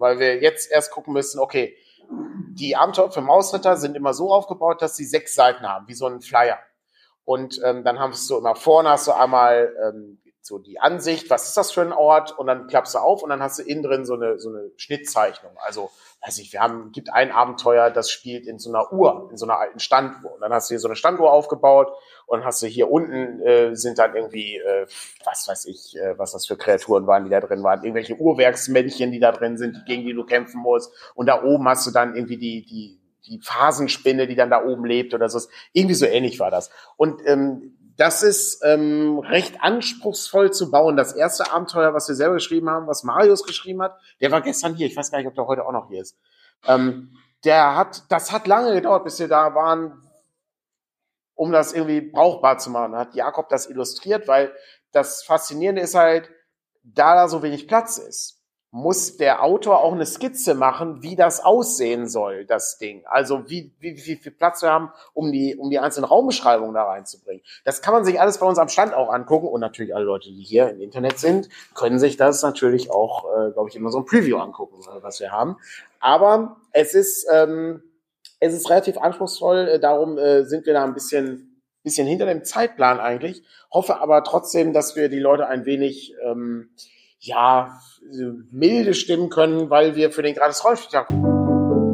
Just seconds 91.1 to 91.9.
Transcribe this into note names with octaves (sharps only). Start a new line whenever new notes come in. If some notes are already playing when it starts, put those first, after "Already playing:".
Already playing: G2 D3
B3 D4
B3 D4
A3 C4